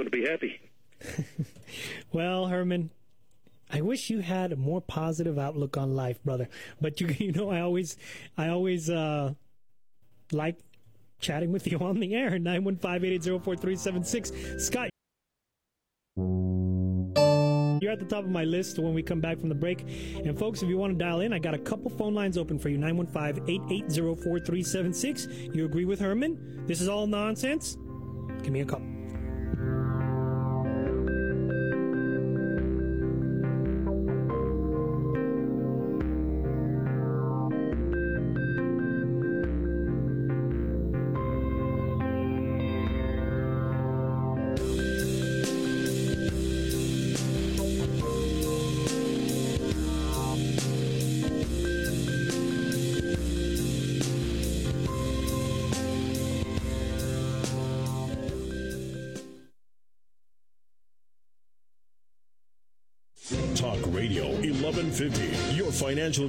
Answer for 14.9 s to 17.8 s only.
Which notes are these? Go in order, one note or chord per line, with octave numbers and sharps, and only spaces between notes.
F#2
D3 D5 A5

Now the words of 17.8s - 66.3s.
you're at the top of my list when we come back from the break. And folks, if you want to dial in, I got a couple phone lines open for you. 915-880-4376. You agree with Herman? This is all nonsense? Give me a call. Financial